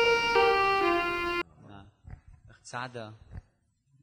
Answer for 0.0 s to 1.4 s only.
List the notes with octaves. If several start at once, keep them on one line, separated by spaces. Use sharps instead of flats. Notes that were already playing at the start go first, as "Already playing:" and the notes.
Already playing: A#4
G4
F4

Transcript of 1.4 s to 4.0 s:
نعم. أخت سعدة